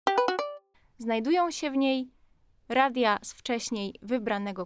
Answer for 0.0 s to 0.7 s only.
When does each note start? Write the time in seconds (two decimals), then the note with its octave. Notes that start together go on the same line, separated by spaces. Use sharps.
0.07 G4
0.18 B4
0.28 F#4
0.39 D5